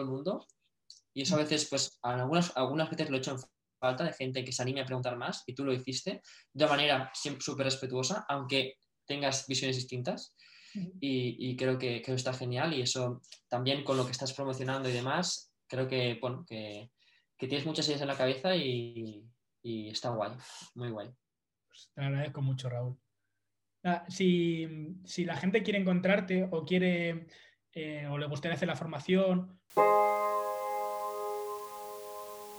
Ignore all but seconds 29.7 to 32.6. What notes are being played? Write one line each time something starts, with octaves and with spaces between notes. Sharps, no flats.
G#3 C5 D#5